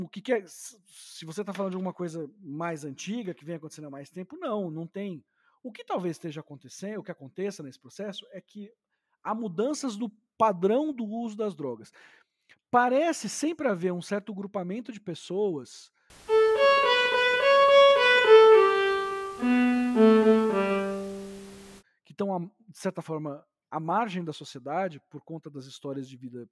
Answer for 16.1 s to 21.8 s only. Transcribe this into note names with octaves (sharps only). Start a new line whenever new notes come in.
A4
C#5
B4
B4
C#5
C#5
B4
A4
G4
B3
A3
A3
G3